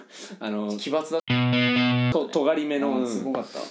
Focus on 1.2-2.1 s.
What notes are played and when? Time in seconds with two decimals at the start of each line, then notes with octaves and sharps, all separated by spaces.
1.30 B2
1.53 B3
1.76 B2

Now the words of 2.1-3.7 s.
と尖り目のすごかった。